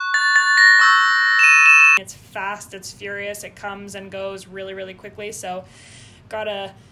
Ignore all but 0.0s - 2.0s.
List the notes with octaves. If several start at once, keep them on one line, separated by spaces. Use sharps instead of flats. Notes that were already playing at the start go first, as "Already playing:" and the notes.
Already playing: C#6 F#6
A6
A6
A#6
C#6 E6 G6
E7
D#7
E7
E7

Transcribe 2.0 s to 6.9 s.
It's fast, it's furious, it comes and goes really really quickly. So gotta